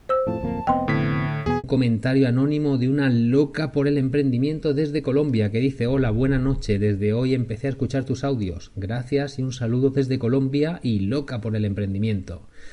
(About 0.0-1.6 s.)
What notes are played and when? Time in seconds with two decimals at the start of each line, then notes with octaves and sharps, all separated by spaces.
0.09 C5 E6
0.27 F2 A2 F3 A5
0.41 D1 F2 A#3
0.67 F1 B3 C4 D#5 G5 C6
0.88 A2 D3 B6
1.46 E2 B2 B3 G#4 G#5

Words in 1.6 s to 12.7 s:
comentario anónimo de una loca por el emprendimiento desde Colombia que dice hola, buena noche, desde hoy empecé a escuchar tus audios. Gracias y un saludo desde Colombia y loca por el emprendimiento.